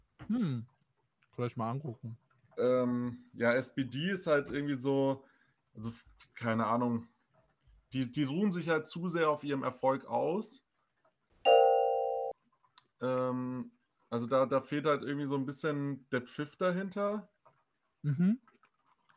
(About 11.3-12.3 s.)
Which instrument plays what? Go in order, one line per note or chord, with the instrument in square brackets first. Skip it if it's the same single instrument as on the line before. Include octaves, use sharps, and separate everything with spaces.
[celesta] A#4 C5 D5 F5 G5 F7